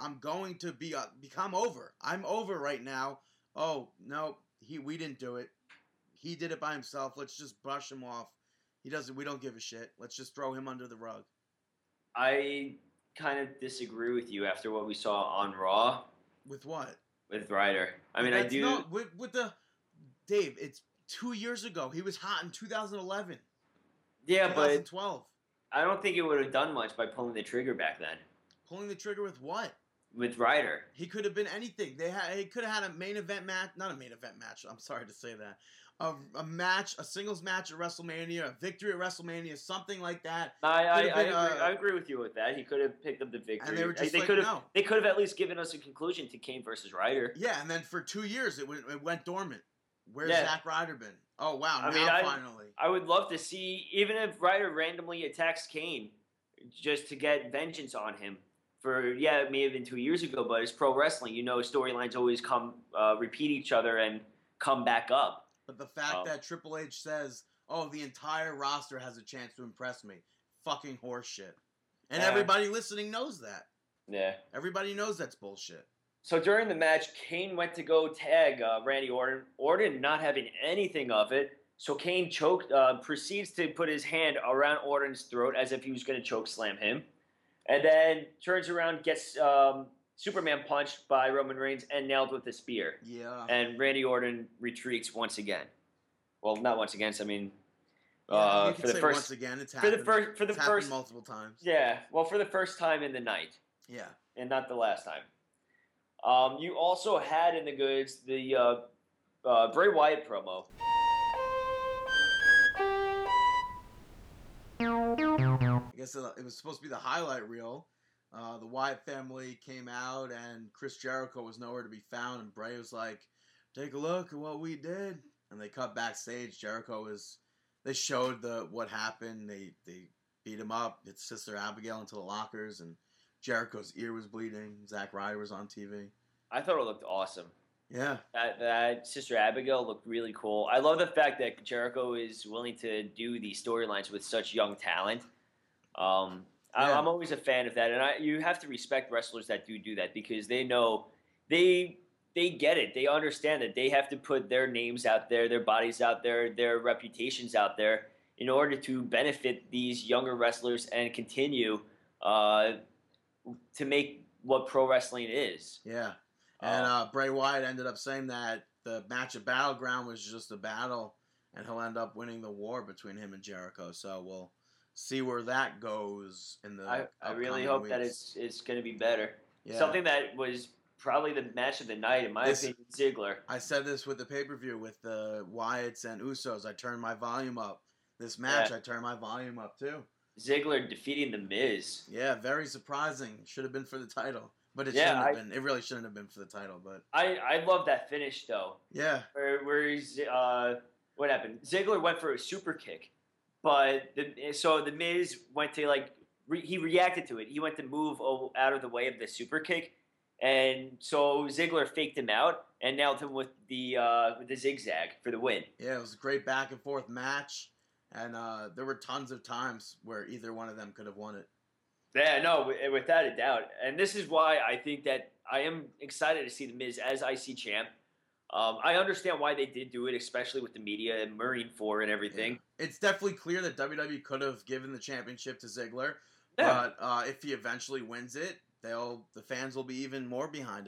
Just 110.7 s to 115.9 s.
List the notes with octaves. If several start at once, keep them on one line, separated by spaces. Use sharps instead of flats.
A#5
C5
G6
G#6
G4
B5
A#3
D#4
C3
B2